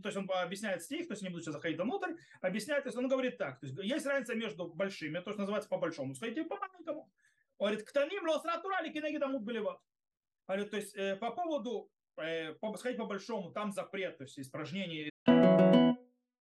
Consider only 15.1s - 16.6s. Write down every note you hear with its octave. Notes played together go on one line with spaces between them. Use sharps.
E3 B3 C#4 E4
F#3
F#3
B3